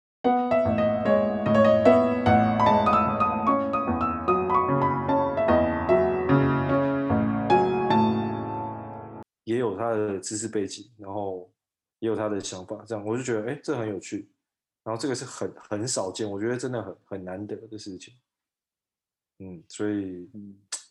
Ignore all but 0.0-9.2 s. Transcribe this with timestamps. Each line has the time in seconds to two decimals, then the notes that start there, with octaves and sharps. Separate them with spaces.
0.24 B3 F#5
0.51 E5
0.65 A1
0.78 D#5
1.05 G#3 C#5
1.46 A2 D#5
1.54 C#5
1.64 D#5
1.85 B3 E5
2.26 A1 F#5
2.60 B5
2.66 G#3 A5
2.86 D#6
2.93 E6
3.06 A2
3.20 D#6
3.47 C#4 C#6
3.73 D#6
3.87 E2
4.01 E6
4.28 F#3 D#6
4.50 B5
4.54 C#6
4.69 C#3
4.82 B5
5.08 C#4 A5
5.37 E5
5.48 E2 D#5
5.89 F#3 E5
6.29 C#3
6.69 C#4
7.10 A1
7.50 F#3 G#5
7.90 A2 A5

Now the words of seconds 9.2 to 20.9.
也有他的知识背景，然后也有他的想法，这样我就觉得，哎，这很有趣。然后这个是很很少见，我觉得真的很很难得的事情。嗯，所以嗯